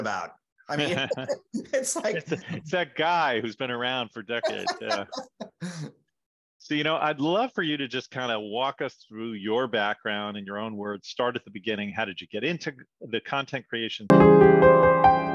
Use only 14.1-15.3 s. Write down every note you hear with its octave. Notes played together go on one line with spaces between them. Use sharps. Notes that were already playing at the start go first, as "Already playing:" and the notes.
Already playing: C#3 E3 G3 C5
G#4
G4
C5
C5
G5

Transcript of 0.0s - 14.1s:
about? I mean, it's like it's, it's, that guy who's been around for decades. Yeah. so, you know, I'd love for you to just kind of walk us through your background in your own words. Start at the beginning. How did you get into the content creation